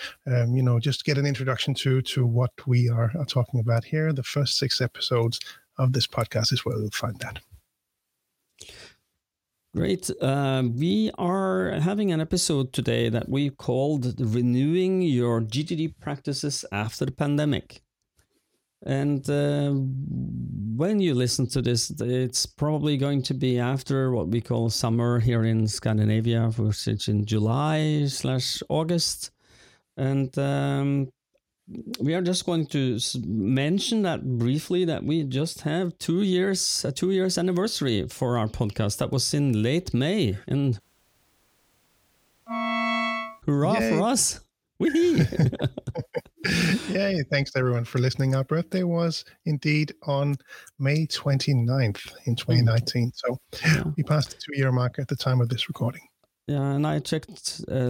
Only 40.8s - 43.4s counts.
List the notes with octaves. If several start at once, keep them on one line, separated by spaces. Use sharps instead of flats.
A#3 E5 C#6